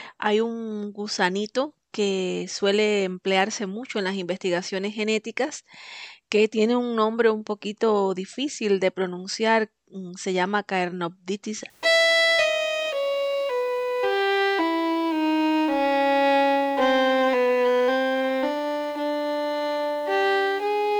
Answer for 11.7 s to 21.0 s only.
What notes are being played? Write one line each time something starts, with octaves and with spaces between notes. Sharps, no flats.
E5
D#5
C#5
B4
G4
E4
D#4
C#4
C4
B3
C4
D4
D4
G4
G#4